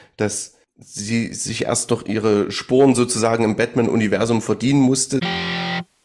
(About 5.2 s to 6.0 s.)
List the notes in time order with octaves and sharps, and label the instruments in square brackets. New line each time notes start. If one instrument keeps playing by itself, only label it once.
[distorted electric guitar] F3 G4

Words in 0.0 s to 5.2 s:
dass sie sich erst doch ihre Spuren sozusagen im Batman-Universum verdienen musste.